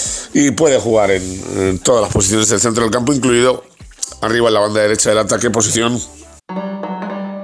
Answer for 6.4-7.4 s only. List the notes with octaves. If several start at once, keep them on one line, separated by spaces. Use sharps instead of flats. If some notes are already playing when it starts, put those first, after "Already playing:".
F#3
G3
F#3
G#3
G3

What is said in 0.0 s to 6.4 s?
y puede jugar en, todas las posiciones del centro del campo, incluido arriba en la banda derecha del ataque, posición